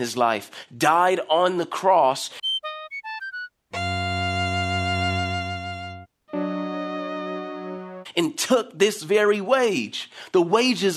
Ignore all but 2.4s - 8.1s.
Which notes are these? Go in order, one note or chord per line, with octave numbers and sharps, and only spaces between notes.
G7
D#5
C#7
A5
G6
F#6
F#2 F5
F#3 D4 D#5